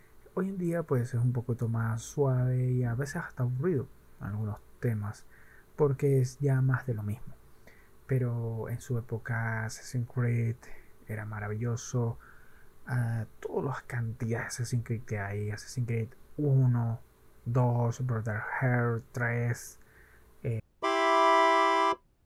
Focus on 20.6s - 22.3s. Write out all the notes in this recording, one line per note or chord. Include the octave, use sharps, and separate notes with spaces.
E4 G4 E5 B5 C6 D6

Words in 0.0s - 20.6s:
Hoy en día pues es un poquito más suave y a veces hasta aburrido algunos temas, porque es ya más de lo mismo pero en su época Assassin's Creed era maravilloso. Uh, todas las cantidades de Assassin's Creed que hay, Assassin's Creed 1, 2, Brother Hair 3,